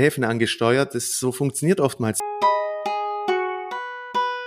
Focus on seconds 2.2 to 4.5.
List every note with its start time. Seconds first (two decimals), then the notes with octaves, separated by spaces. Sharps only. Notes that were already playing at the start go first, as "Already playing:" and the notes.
Already playing: G#4
2.42 D#5 B5
2.86 G#4
3.28 F#4 C#6
3.71 B4
4.14 B4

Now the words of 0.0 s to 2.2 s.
Häfen angesteuert. Das, so funktioniert oftmals